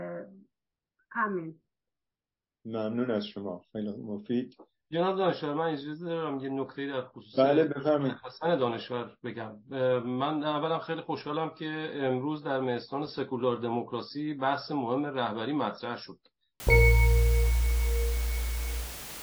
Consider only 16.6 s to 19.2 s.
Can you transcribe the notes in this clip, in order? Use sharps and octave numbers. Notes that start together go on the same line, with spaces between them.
A#1 A#4 C#7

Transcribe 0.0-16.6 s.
همین. ممنون از شما. خیلی مفید. جناب دانشور من اجازه دارم یه نکته در خصوص بله بفرمایید. حسن دانشور بگم. من اولا خیلی خوشحالم که امروز در مهستان سکولار دموکراسی بحث مهم رهبری مطرح شد.